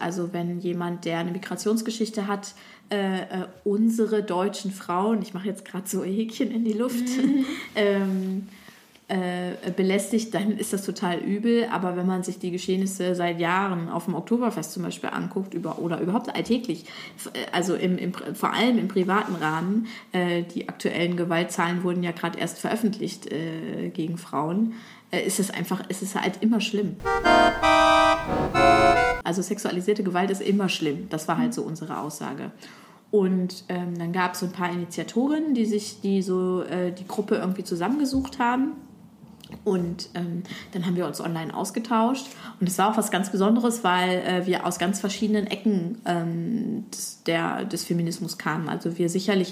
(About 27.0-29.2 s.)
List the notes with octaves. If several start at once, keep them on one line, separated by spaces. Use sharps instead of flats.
G4 A#4
A3 B3 D#4 F4 F5 G6
D#4 E5 G5 B5 D6 D#6
D2 G#2 D#3 F#3 B3
A2 C#3 F4 F#5 E6
B4 F5 F#5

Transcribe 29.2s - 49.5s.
Also sexualisierte Gewalt ist immer schlimm. Das war halt so unsere Aussage. Und ähm, dann gab es so ein paar Initiatorinnen, die sich die so äh, die Gruppe irgendwie zusammengesucht haben. Und ähm, dann haben wir uns online ausgetauscht. Und es war auch was ganz Besonderes, weil äh, wir aus ganz verschiedenen Ecken ähm, des, der, des Feminismus kamen. Also wir sicherlich